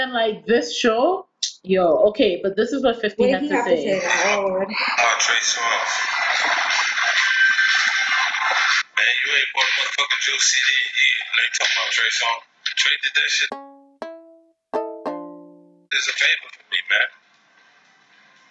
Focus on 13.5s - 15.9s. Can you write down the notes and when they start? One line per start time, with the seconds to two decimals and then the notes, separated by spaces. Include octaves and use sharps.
13.52 C#4
14.02 E4
14.74 E4 A4 D#5
15.06 F3 D4 C5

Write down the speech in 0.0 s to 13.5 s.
then like this show, yo, okay, but this is what 15 what had did he to have to say? Oh, Lord. Trey Songz. Man, you ain't bought a motherfucking Juice CD in years. And they talking about Trey Songz. Trey did that shit